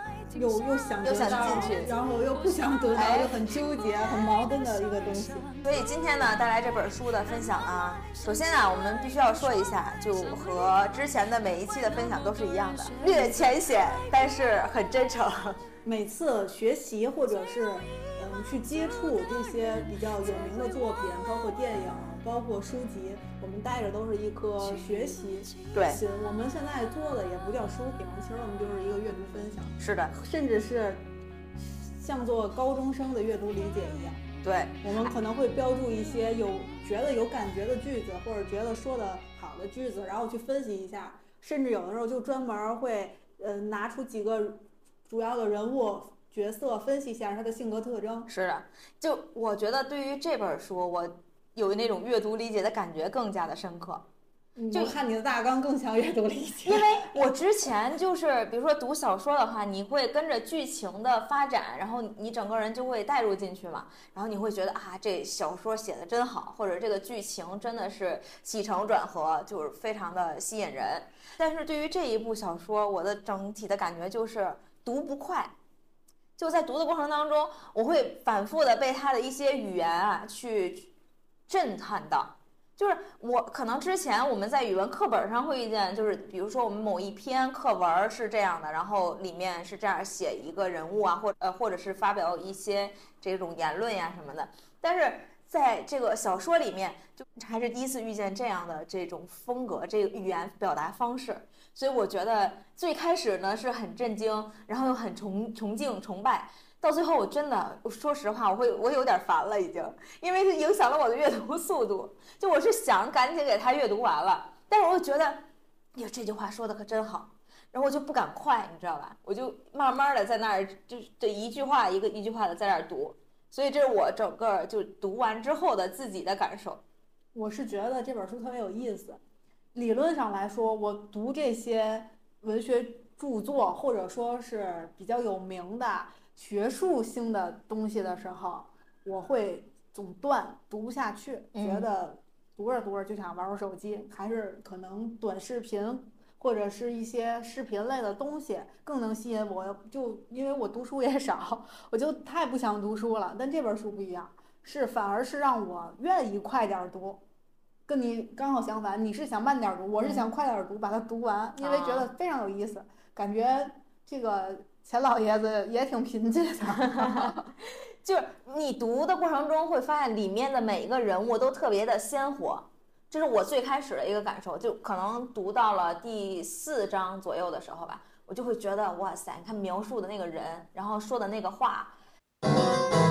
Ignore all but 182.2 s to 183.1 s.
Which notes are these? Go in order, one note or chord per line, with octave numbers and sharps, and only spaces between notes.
D2 G#2 D#3
F3 F#3 B3
C5
A2 D#3 E3 G#3 E4 B5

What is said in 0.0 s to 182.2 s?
又又想又想进去，然后又不想得到，又很纠结、 很矛盾的一个东西。所以今天呢，带来这本书的分享呢，首先啊，我们必须要说一下，就和之前的每一期的分享都是一样的，略浅显，但是很真诚。每次学习或者是嗯去接触这些比较有名的作品，包括电影。包括书籍，我们带着都是一颗学习心。我们现在做的也不叫书评，其实我们就是一个阅读分享。是的，甚至是像做高中生的阅读理解一样。对，我们可能会标注一些有觉得有感觉的句子，或者觉得说的好的句子，然后去分析一下。甚至有的时候就专门会呃拿出几个主要的人物角色，分析一下他的性格特征。是的，就我觉得对于这本书，我。有那种阅读理解的感觉更加的深刻，就看你的大纲更像阅读理解。因为我之前就是，比如说读小说的话，你会跟着剧情的发展，然后你整个人就会带入进去嘛，然后你会觉得啊，这小说写的真好，或者这个剧情真的是起承转合，就是非常的吸引人。但是对于这一部小说，我的整体的感觉就是读不快，就在读的过程当中，我会反复的被他的一些语言啊去。震撼到，就是我可能之前我们在语文课本上会遇见，就是比如说我们某一篇课文是这样的，然后里面是这样写一个人物啊，或呃或者是发表一些这种言论呀什么的。但是在这个小说里面，就还是第一次遇见这样的这种风格，这个语言表达方式。所以我觉得最开始呢是很震惊，然后又很崇崇敬崇拜。到最后，我真的，说实话，我会，我有点烦了，已经，因为是影响了我的阅读速度。就我是想赶紧给他阅读完了，但是我又觉得，呀，这句话说的可真好，然后我就不敢快，你知道吧？我就慢慢的在那儿，就这一句话一个一句话的在那儿读。所以这是我整个就读完之后的自己的感受。我是觉得这本书特别有意思。理论上来说，我读这些文学著作，或者说是比较有名的。学术性的东西的时候，我会总断读不下去，觉得读着读着就想玩会手机，还是可能短视频或者是一些视频类的东西更能吸引我。就因为我读书也少，我就太不想读书了。但这本书不一样，是反而是让我愿意快点读，跟你刚好相反。你是想慢点读，我是想快点读，把它读完，因为觉得非常有意思，感觉这个。钱老爷子也挺贫瘠的，就是你读的过程中会发现里面的每一个人物都特别的鲜活，这是我最开始的一个感受。就可能读到了第四章左右的时候吧，我就会觉得哇塞，你看描述的那个人，然后说的那个话，